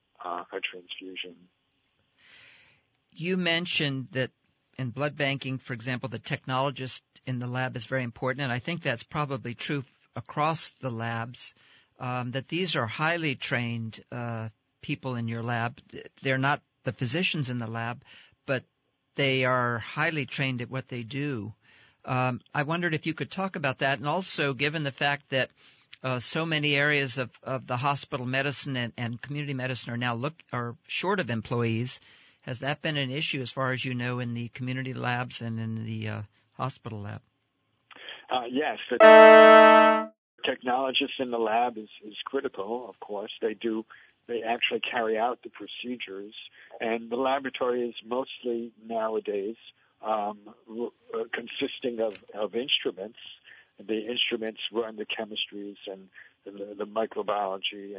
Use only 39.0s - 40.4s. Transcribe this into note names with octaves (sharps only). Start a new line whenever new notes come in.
A3 D#4 A4 E5